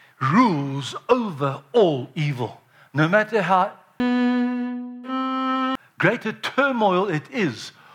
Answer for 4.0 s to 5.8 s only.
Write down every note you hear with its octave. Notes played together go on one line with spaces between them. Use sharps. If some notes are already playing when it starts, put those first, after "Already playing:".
Already playing: B3
C4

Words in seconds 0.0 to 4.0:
rules over all evil. No matter how